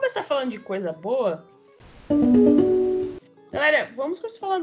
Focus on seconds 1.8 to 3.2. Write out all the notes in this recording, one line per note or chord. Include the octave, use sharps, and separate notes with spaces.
D4
B3
G#4
D4
F#4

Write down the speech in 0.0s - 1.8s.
começar falando de coisa boa.